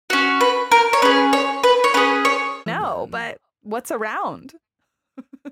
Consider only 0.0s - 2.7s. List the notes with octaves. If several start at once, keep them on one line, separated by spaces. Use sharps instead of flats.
C#4 F#4 C#5
B4
A#4
C#5
C#4 G#4 B4
C#5
B4
C#5
C#4 G#4 B4
C#5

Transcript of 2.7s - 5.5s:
no, but what's around?